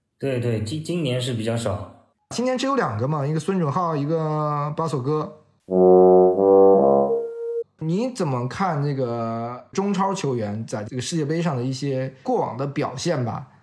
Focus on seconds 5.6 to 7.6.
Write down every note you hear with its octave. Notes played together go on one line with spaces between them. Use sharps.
F#2
G2
C#2
A#4